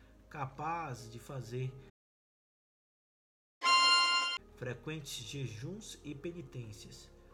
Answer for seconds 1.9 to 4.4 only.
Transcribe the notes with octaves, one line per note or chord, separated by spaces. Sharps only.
C6 F6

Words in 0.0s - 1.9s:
capaz de fazer